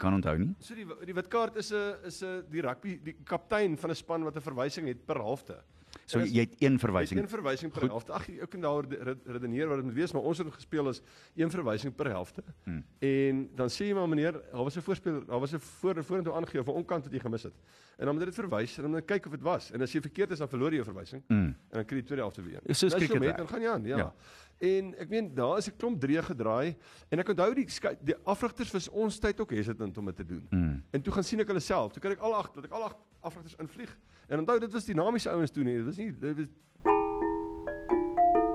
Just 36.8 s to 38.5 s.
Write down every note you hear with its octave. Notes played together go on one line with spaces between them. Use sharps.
E4 G#4 G5 A5 B5
E4
D5
D#4 F4 G#5
F5
E4 A4